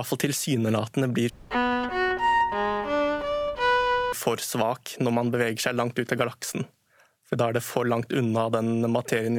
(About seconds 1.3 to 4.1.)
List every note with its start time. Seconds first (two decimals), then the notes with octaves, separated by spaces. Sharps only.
1.51 B3
1.92 F#4
2.20 A#5
2.53 G#3
2.87 D4
3.24 D5
3.58 B4